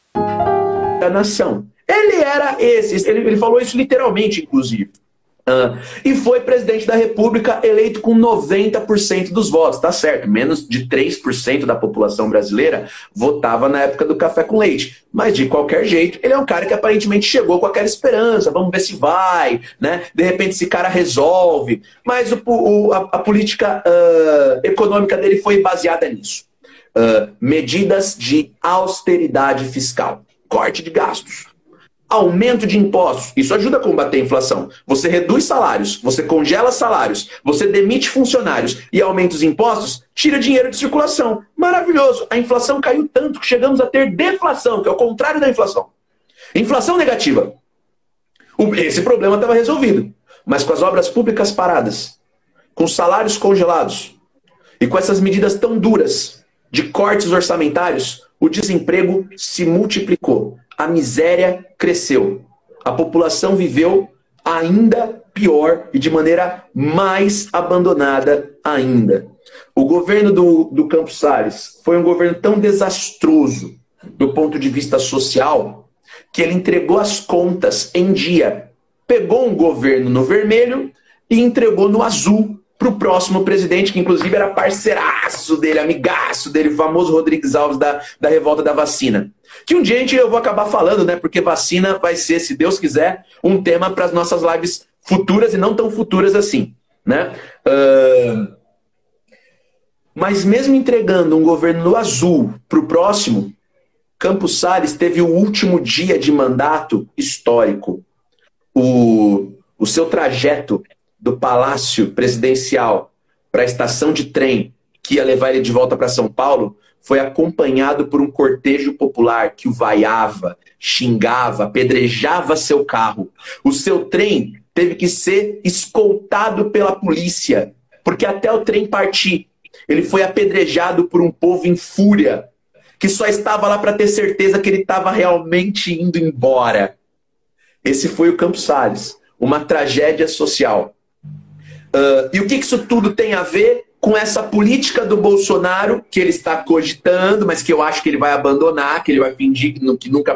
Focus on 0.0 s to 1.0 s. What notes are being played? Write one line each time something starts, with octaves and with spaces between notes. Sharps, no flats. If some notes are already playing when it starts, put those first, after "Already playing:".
G#2 F3 G#3 G#4 G#5
F5
G4 G5
G5
G#5